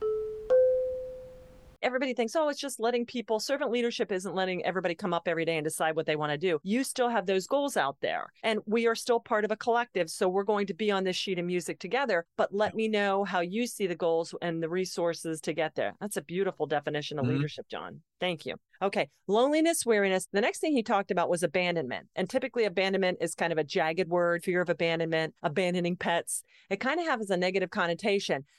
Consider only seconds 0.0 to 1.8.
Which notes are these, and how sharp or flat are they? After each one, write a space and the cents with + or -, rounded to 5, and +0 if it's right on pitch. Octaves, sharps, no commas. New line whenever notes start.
A4 -30
C5 -40